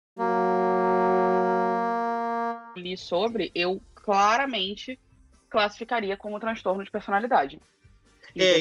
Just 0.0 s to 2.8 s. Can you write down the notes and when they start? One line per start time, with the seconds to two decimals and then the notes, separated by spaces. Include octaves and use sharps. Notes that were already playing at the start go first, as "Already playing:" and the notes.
0.19 F#3 A#3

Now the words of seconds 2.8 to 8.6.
li sobre, eu claramente classificaria como transtorno de personalidade. É,